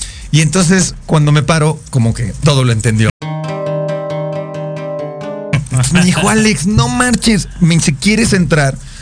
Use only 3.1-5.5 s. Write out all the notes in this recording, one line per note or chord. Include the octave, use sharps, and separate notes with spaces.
D#3
G3 C4
D#3
G3 C4
D#3
G3 C4
D#3
G3 C4
D3
G#3 D4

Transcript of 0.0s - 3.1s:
Y entonces, cuando me paro, como que todo lo entendió.